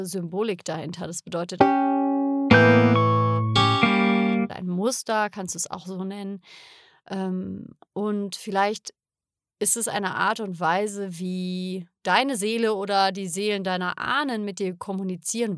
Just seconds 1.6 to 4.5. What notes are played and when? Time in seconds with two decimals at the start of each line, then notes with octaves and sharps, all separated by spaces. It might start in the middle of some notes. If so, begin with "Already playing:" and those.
1.61 C#4 G4
2.51 A2 E3 A#3 B3 G6
2.96 C#6
3.56 C#4 G4 C#5
3.83 G3 A#3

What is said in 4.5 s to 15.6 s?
ein Muster, kannst du es auch so nennen. Ähm, und vielleicht ist es eine Art und Weise, wie deine Seele oder die Seelen deiner Ahnen mit dir kommunizieren